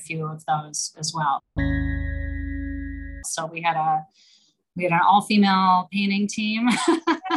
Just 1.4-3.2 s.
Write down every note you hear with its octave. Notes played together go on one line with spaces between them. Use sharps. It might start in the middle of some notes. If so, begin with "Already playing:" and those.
G#1 D#2 C#4 G#6 A#6 B6